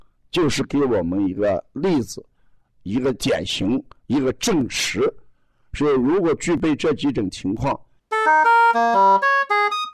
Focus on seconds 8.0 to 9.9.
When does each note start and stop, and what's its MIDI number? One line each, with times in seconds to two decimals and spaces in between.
8.12 8.25 69
8.26 8.43 63
8.45 8.71 70
8.74 8.94 58
8.94 9.16 55
9.22 9.42 73
9.50 9.67 68
9.71 9.84 87